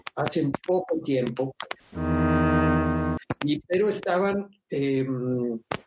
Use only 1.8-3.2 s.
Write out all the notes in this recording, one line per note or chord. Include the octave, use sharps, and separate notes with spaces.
E2 D#3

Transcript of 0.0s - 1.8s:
hace poco tiempo,